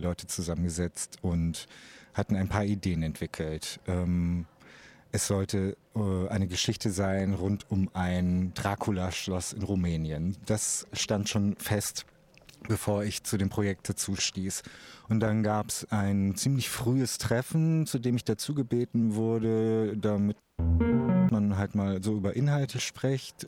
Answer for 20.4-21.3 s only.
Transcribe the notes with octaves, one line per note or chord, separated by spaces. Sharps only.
E2
A#3
C3
F#3